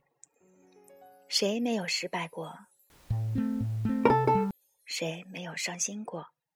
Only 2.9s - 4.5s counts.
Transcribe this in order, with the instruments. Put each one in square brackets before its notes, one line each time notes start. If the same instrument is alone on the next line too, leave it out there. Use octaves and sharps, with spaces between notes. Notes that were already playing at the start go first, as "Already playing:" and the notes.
[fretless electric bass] A2
A3 C4
A2
A3 C4
[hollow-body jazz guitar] A#4
[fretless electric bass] C3 [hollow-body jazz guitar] A4
[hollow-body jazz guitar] A4
[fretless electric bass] G3